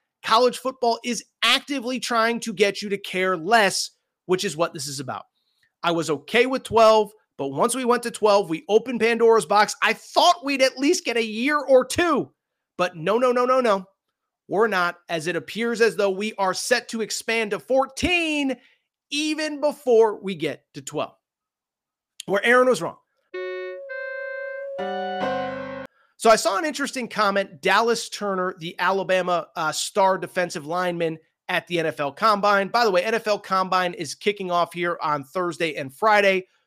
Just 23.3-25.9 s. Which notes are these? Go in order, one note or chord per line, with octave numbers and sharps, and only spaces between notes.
F#4 C#5
C5
G3 F#5
G1 C4 C5